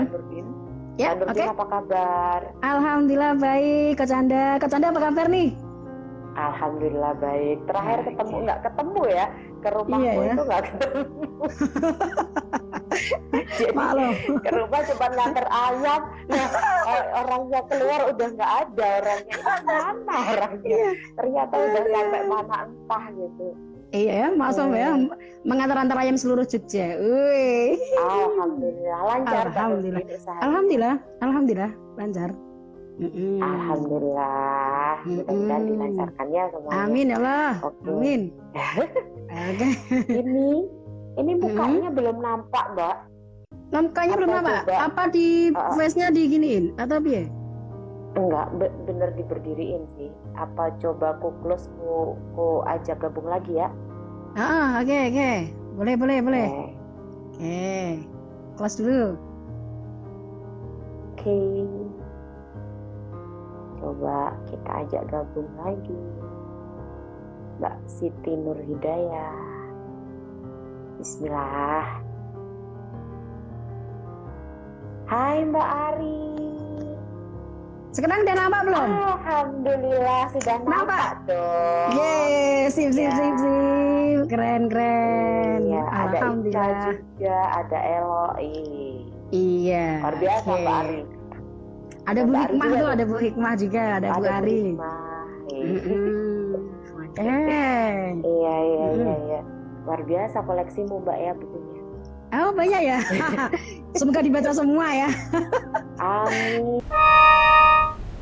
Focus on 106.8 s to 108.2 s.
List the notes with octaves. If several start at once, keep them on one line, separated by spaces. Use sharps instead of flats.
D5 D#5 A#5 D#6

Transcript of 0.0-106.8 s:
Mbak Nurdin. Ya, Mbak Nurdin okay. apa kabar? Alhamdulillah baik. Kak Canda, Kak Canda apa kabar nih? Alhamdulillah baik. Terakhir ketemu nggak ketemu ya ke rumahmu iya, ya? itu nggak ketemu. Jadi Maklum. ke rumah cuma nganter ayam, nah orangnya keluar udah nggak ada orangnya. Mana orangnya? Iya. Ternyata udah sampai mana entah gitu. Iya ya, masuk ya mengantar-antar ayam seluruh Jogja. Wih. Alhamdulillah lancar. Alhamdulillah. Alhamdulillah. Alhamdulillah lancar. Mm-mm. Alhamdulillah, mudah-mudahan dilancarkan ya semuanya. Amin ya Allah. Okay. Amin. okay. ini ini mukanya mm-hmm. belum nampak, Mbak. Nampaknya belum. Coba? Apa di uh, face-nya diginiin atau apa Enggak, be- bener diberdiriin sih. Apa coba ku close ku, ku ajak gabung lagi ya? Ah, oke okay, oke. Okay. Boleh boleh boleh. Oke. Okay. okay. Close dulu. Oke. Okay coba kita ajak gabung lagi Mbak Siti Nur Hidayah Bismillah Hai Mbak Ari sekarang udah nampak belum? Alhamdulillah sudah nampak, nampak dong. Yeay, sip sip ya. sip sip, keren keren. Iya. Ada Ica juga, ada Elo. Iya. Luar biasa okay. Mbak Ari. Ada Bu Hikmah tuh, ada Bu Hikmah juga, ada, ada Bu Ari. Oke. Iya iya iya iya. Luar biasa koleksimu Mbak ya bukunya. Oh banyak ya. Semoga dibaca semua ya. Amin.